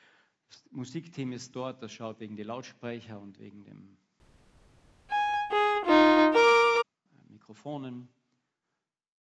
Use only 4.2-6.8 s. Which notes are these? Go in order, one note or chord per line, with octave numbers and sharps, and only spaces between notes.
G#5
G#4
D#4 F4
A#4 D6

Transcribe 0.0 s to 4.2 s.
Das Musikteam ist dort, das schaut wegen der Lautsprecher und wegen den